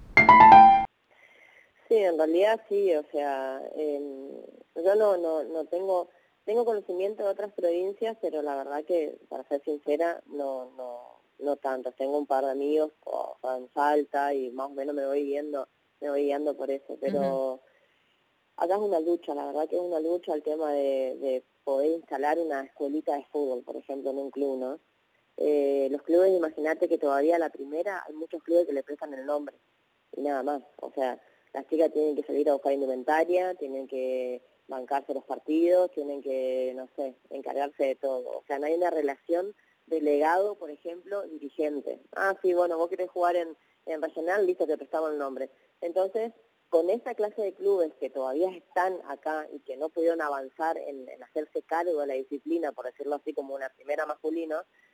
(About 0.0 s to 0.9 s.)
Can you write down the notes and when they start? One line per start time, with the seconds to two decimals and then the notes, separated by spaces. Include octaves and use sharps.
0.17 C7
0.29 B5
0.40 A5
0.52 G5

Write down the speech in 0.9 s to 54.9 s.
Sí, en realidad sí, o sea, em, yo no, no, no tengo, tengo conocimiento de otras provincias, pero la verdad que, para ser sincera, no, no, no tanto. Tengo un par de amigos o sea, en Salta y más o menos me voy guiando, me voy guiando por eso, pero acá es una lucha, la verdad que es una lucha el tema de, de poder instalar una escuelita de fútbol, por ejemplo, en un club, ¿no? Eh, los clubes, imagínate que todavía la primera, hay muchos clubes que le prestan el nombre y nada más. O sea, las chicas tienen que salir a buscar indumentaria, tienen que bancarse los partidos, tienen que, no sé, encargarse de todo. O sea, no hay una relación delegado, por ejemplo, dirigente. Ah, sí, bueno, vos querés jugar en, en regional, listo, te prestamos el nombre. Entonces, con esa clase de clubes que todavía están acá y que no pudieron avanzar en, hacerse cargo de la disciplina, por decirlo así, como una primera masculino,